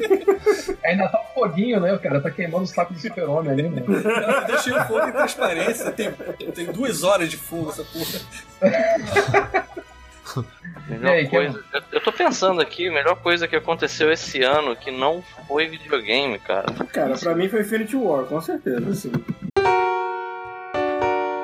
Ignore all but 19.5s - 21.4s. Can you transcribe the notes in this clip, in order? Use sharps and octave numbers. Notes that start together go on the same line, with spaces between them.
G4
F#4 A#4
D4 F#4
F#4 A#4